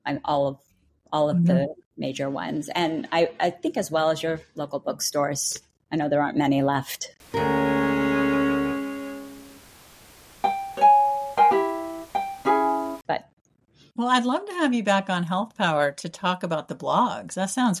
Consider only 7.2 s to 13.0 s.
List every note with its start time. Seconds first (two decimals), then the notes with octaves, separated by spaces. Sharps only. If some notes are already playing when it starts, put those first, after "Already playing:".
7.34 D2 G#3 C#4 A#4 C#5
10.44 G5
10.77 C#5 G#5
11.37 A#4 C5 G5 G#5
11.51 E4 G4
12.15 G5
12.45 C#4 E4 G#4 G#5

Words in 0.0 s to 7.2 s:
of all of all of mm-hmm. the major ones. And I, I think as well as your local bookstores. I know there aren't many left,